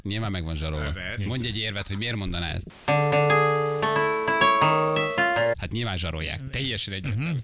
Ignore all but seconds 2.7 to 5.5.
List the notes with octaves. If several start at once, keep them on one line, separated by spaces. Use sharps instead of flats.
D3
D3
G#4
A3
E4
E4
C#5
D#3
E5
F4
A#2